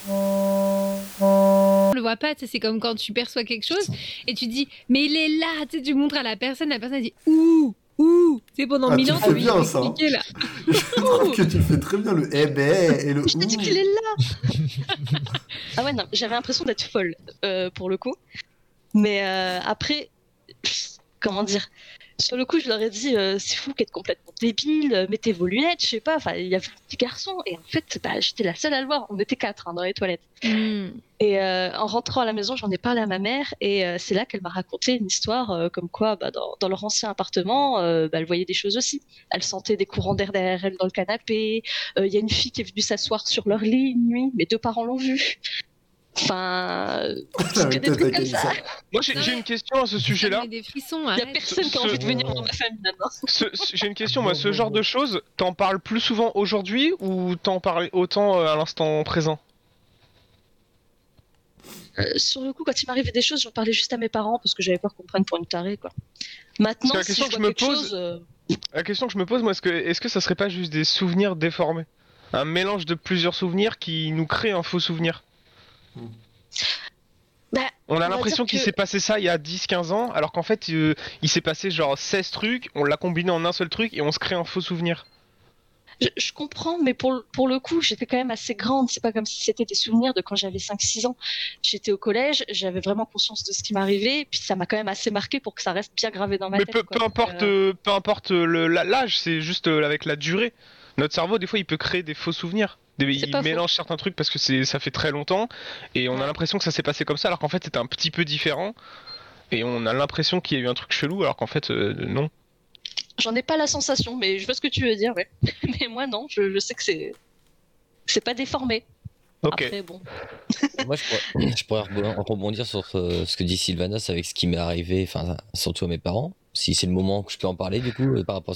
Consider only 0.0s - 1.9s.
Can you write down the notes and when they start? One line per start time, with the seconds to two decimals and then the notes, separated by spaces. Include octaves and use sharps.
0.04 G3
1.20 G3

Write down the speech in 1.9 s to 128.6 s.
le voient pas, c'est comme quand tu perçois quelque chose et tu dis, mais il est là, tu sais, tu montres à la personne, la personne elle dit, ouh, ouh, c'est pendant Ah, mille tu ans le fais bien, ça, expliqué là. Je trouve que tu fais très bien le eh ben et le Je t'ai dit qu'il est là. Ah ouais, non, j'avais l'impression d'être folle euh, pour le coup. Mais euh, après, comment dire? Sur le coup, je leur ai dit euh, c'est fou qu'être complètement débile, euh, mettez vos lunettes, je sais pas. Enfin, il y avait un petit garçon et en fait, bah, j'étais la seule à le voir. On était quatre hein, dans les toilettes. Hmm. Et euh, en rentrant à la maison, j'en ai parlé à ma mère et euh, c'est là qu'elle m'a raconté une histoire comme quoi, bah, dans, dans leur ancien appartement, bah, elle voyait des choses aussi. Elle sentait des courants d'air derrière elle dans le canapé. Il y a une fille qui est venue s'asseoir sur leur lit une nuit. Mes deux parents l'ont vue. Enfin, Ah, que des trucs comme ça. ça. Moi, j'ai une question à ce sujet-là. met des frissons, Il y a personne qui a envie de venir dans ma famille maintenant. J'ai une question, moi. Ce genre de choses, t'en parles plus souvent aujourd'hui ou t'en parles autant euh, à l'instant présent? Euh, sur le coup, quand il m'arrivait des choses, j'en parlais juste à mes parents parce que j'avais peur qu'on me prenne pour une tarée, quoi. Maintenant, la si question je que je me pose- chose, euh, La question que je me pose, moi, est-ce que, est-ce que ça serait pas juste des souvenirs déformés? Un mélange de plusieurs souvenirs qui nous crée un faux souvenir Bah, On a l'impression qu'il que- s'est passé ça il y a 10-15 ans, alors qu'en fait, euh, il s'est passé genre 16 trucs, on l'a combiné en un seul truc et on se crée un faux souvenir. Je, je comprends, mais pour, le- pour le coup, j'étais quand même assez grande. C'est pas comme si c'était des souvenirs de quand j'avais 5-6 ans. J'étais au collège, j'avais vraiment conscience de ce qui m'arrivait, puis ça m'a quand même assez marqué pour que ça reste bien gravé dans ma Mais tête. peu, peu importe, euh, euh, peu importe le- la- l'âge, c'est juste avec la durée. Notre cerveau, des fois, il peut créer des faux souvenirs. Des- il faux. mélange certains trucs parce que c'est, ça fait très longtemps et on a l'impression que ça s'est passé comme ça, alors qu'en fait, c'était un petit peu différent. Et on a l'impression qu'il y a eu un truc chelou, alors qu'en fait, euh, non. J'en ai pas la sensation, mais je vois ce que tu veux dire, ouais. mais moi, non, je, je sais que c'est. C'est pas déformé. Ok. Après, bon. Moi, je pourrais, je pourrais rebondir- rebondir sur euh, ce que dit Sylvanas avec ce qui m'est arrivé, enfin, surtout à mes parents. Si c'est le moment que je peux en parler, du coup, euh, par rapport à